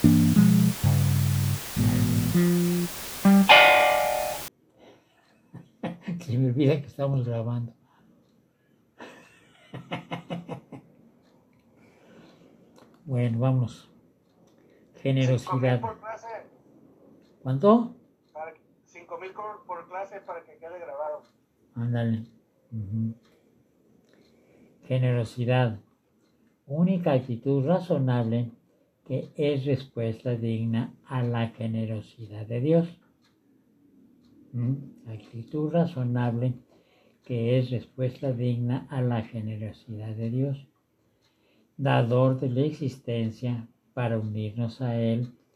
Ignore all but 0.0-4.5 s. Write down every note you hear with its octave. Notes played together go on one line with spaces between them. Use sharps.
G2 E3 A#3 D4
B2 F3 G#3
G2 C#3
A1 G#2 B2
F3
G3
D5 D#5 F5 F#5 G#5 A5